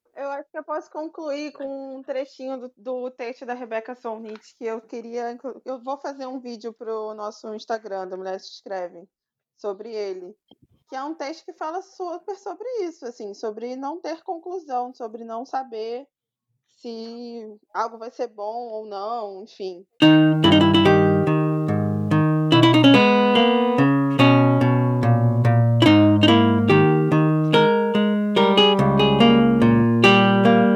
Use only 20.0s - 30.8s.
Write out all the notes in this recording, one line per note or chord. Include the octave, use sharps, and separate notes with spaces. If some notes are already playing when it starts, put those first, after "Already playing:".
D#3 D#4
G2 E4
D#4
E4
E4
D#3 G4
D#3
G#2
D#3
B2 E4
E4
D#4
C#4
G#3 B3
A#3
C#3
B2 C#4
B2
A#2
A#2
E4
G#2 D#4
D#4
A#3 E4
D#3 G4
D#3
G#3 A#4
G#3
G3 A#4
G#4
C#2
G#4
A#3
A#2
G3 G4
A#3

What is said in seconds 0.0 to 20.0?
Eu acho que eu posso concluir com um trechinho do, do texto da Rebeca Solnit, que eu queria. Eu vou fazer um vídeo para o nosso Instagram, da Mulher Se Escreve, sobre ele. Que é um texto que fala super sobre isso, assim, sobre não ter conclusão, sobre não saber se algo vai ser bom ou não, enfim.